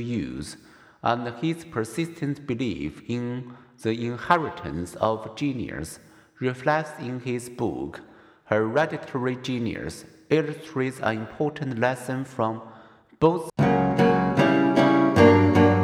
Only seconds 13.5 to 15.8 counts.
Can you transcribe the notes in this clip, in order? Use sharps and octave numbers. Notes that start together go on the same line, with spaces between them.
C#2 C#3 F#3 A#3
C#2 C#3 F#3 A#3
C#3 G3 C#4 E4
C#3 G3 C#4 E4
G2 F#3 A#3 D4
G2 F#3 A#3 D4